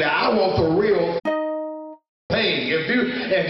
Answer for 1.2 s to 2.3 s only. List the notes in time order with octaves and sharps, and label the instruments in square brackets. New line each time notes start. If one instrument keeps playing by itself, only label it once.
[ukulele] D#4 D#5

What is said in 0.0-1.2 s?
I want the real